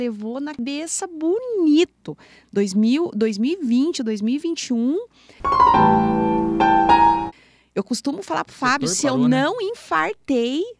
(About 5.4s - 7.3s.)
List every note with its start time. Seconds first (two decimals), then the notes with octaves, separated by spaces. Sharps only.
5.45 C#6
5.52 C6
5.60 B5
5.67 A#5
5.74 A1 A2 E3 G3 G5 A5
6.60 G5 A5
6.89 G#5 A#5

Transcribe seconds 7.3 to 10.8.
eu costumo falar pro Fábio, se parou, eu né? não infartei,